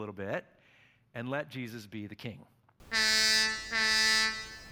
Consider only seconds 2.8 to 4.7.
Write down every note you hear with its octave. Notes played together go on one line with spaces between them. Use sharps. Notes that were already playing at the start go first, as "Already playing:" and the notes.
A3
A3